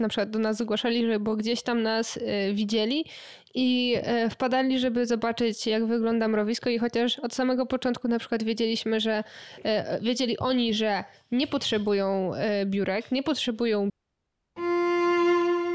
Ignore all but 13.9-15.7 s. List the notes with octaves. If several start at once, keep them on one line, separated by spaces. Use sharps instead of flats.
F4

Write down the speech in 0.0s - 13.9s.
na przykład do nas zgłaszali, że bo gdzieś tam nas widzieli i e, wpadali, żeby zobaczyć, jak wygląda mrowisko. I chociaż od samego początku na przykład wiedzieliśmy, że e, wiedzieli oni, że nie potrzebują e, biurek, nie potrzebują